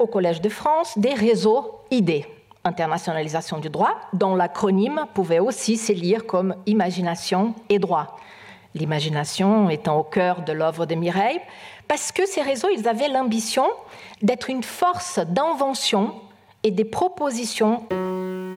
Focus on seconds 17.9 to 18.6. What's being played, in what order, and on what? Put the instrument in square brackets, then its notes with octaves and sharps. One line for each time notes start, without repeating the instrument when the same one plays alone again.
[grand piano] F#3